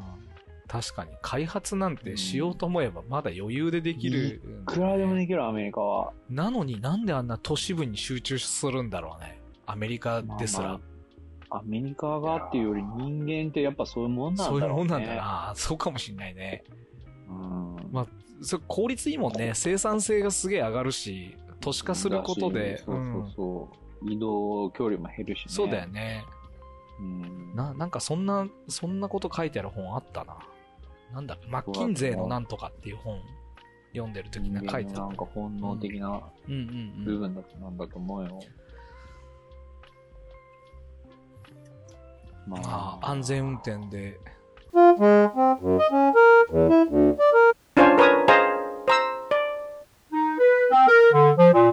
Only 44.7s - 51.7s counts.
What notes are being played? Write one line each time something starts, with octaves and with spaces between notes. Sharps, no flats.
F4
G#3
C4
F#2
D#5
C#4
A#4
E2
E4
D2
D5
A#4
C#4 D4 F4 C5 C#5 G#5
A#4 B4 C#5 A#5 D#6
G#4 C5 D#5 F5 G#5 A#5
C5 A#5 E6
D5
D#4
B4
C4
A#4
D3
F3
A#2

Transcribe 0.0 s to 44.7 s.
確かに。開発なんてしようと思えばまだ余裕でできる、いくらでもできる、アメリカは。なのになんであんな都市部に集中するんだろうね。アメリカですら。まあまあアメリカがっていうより人間ってやっぱそういうもんなんだろうね。そういうもんなんだな。そうかもしんないね。うん。まあ、それ効率いいもんね。生産性がすげえ上がるし、都市化することで。そうそうそう。移動距離も減るしね。そうだよね。うん。な、なんかそんな、そんなこと書いてある本あったな。なんだマッキンゼーのなんとかっていう本読んでる時に書いてあった。なんか本能的なうんうん部うん。分だとなんだと思うよ。ままあ、安全運転で